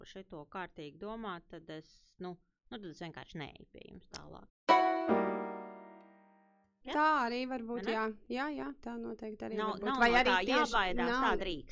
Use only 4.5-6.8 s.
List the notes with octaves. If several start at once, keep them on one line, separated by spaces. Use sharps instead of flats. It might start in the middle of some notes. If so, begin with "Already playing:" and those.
E4 F#4 F#5
G3 A#3 D#4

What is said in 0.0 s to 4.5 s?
par šo kārtīgi domāt, tad es nu, Nu, tad es vienkārši neeju pie jums tālāk.